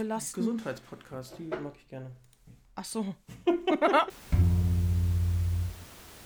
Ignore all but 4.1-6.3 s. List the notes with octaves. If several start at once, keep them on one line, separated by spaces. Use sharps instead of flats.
G#1 F2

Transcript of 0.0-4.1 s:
Gesundheitspodcast, die mag ich gerne. Ach so.